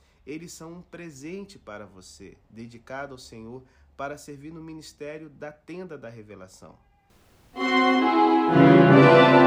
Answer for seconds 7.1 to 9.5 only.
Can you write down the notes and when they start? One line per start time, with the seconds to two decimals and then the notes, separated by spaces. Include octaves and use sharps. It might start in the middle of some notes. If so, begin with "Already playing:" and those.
7.57 C4 F#4 C6
7.98 E4 G#4
8.52 C#3 E3 G3 F4
8.93 C4 F4 B4 D5 E5 A5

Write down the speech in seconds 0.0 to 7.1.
eles são um presente para você, dedicado ao Senhor para servir no ministério da tenda da revelação.